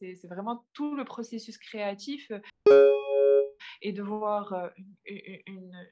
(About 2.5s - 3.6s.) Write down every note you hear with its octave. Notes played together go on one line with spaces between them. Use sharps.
G#4 C#5